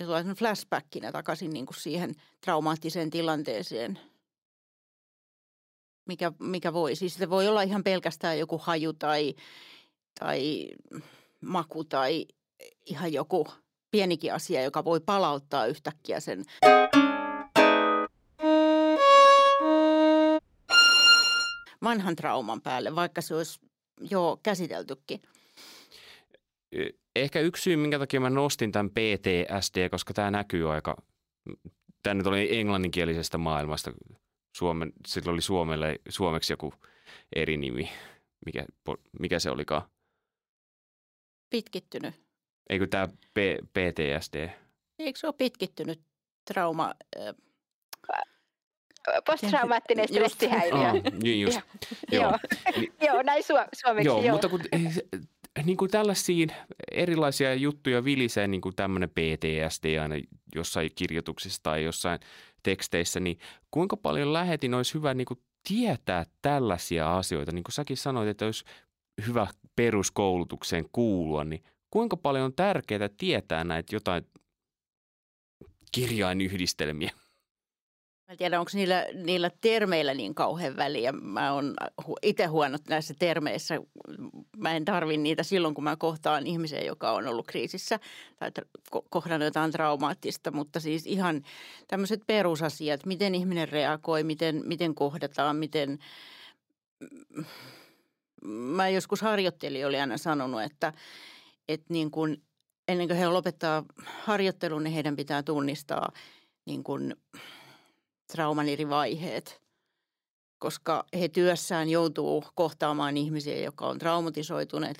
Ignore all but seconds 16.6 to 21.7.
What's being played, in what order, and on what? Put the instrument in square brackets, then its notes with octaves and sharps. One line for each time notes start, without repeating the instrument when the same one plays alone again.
[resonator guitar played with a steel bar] C4 G#4 D#5 F#5
G#3 C#4 D4
A3 C4 D#4 G#4 B4 D5
[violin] D#4
C#5
D#4
[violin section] F6